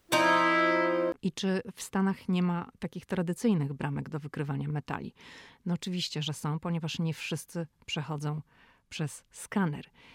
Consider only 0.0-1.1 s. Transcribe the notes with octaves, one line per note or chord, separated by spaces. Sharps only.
F3 C4 D#4 E4